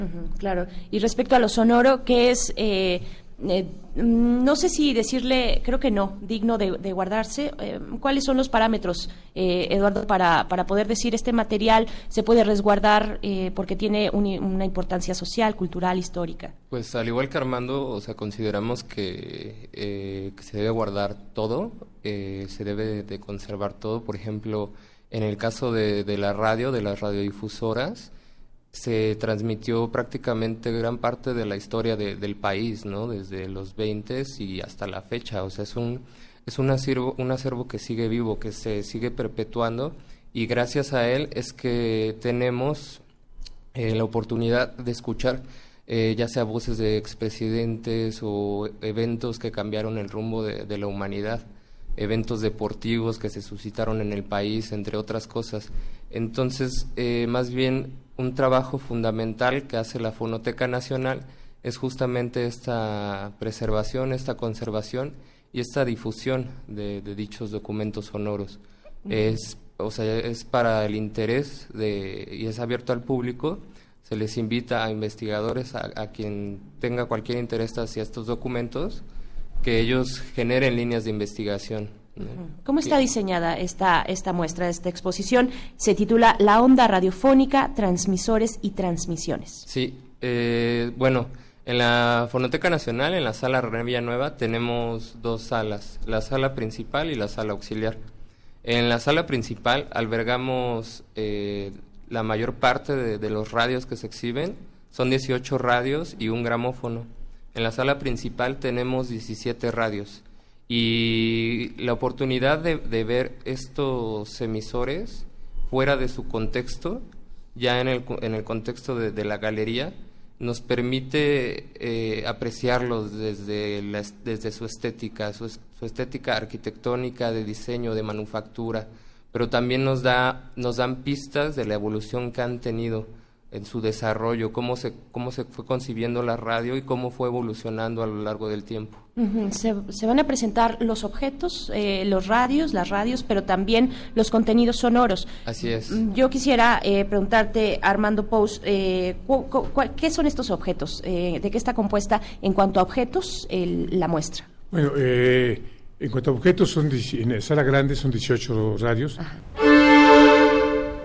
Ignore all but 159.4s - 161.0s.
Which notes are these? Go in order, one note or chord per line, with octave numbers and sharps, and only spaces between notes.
D4 A4 C5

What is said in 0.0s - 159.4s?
claro. Y respecto a lo sonoro, ¿qué es, eh, eh, no sé si decirle, creo que no, digno de, guardarse. Eh, ¿Cuáles son los parámetros, Eduardo, para, para poder decir este material se puede resguardar porque tiene una importancia social, cultural, histórica? Pues al igual que Armando, o sea, consideramos que, que se debe guardar todo, se debe de conservar todo. Por ejemplo, en el caso de la radio, de las radiodifusoras, se transmitió prácticamente gran parte de la historia del país, ¿no? Desde los 20 y hasta la fecha. O sea, es un, es un acervo, un acervo que sigue vivo, que se sigue perpetuando y gracias a él es que tenemos eh, la oportunidad de escuchar eh, ya sea voces de expresidentes o eventos que cambiaron el rumbo de la humanidad eventos deportivos que se suscitaron en el país, entre otras cosas. Entonces, eh, más bien un trabajo fundamental que hace la Fonoteca Nacional es justamente esta preservación, esta conservación y esta difusión de, dichos documentos sonoros. Es, o sea, es para el interés de, y es abierto al público. Se les invita a investigadores, a, a quien tenga cualquier interés hacia estos documentos, que ellos generen líneas de investigación. ¿Cómo está diseñada esta, esta muestra, esta exposición? Se titula La onda radiofónica, transmisores y transmisiones. Sí, eh, bueno, en la Fonoteca Nacional, en la sala René Nueva, tenemos dos salas, la sala principal y la sala auxiliar. En la sala principal albergamos eh, la mayor parte de, de los radios que se exhiben, son 18 radios y un gramófono. En la sala principal tenemos 17 radios. Y la oportunidad de, ver estos emisores fuera de su contexto, ya en el, en el contexto de, la galería, nos permite eh, apreciarlos desde, desde su estética, su, su, estética arquitectónica, de diseño, de manufactura, pero también nos, da, nos dan pistas de la evolución que han tenido en su desarrollo, cómo se, cómo se fue concibiendo la radio y cómo fue evolucionando a lo largo del tiempo. se, se, van a presentar los objetos, eh, los radios, las radios, pero también los contenidos sonoros. Así es. Mm, yo quisiera eh, preguntarte, Armando Pous, eh, ¿qué son estos objetos? ¿De qué está compuesta en cuanto a objetos la muestra? Bueno, en cuanto a objetos, son en la sala grande son 18 radios,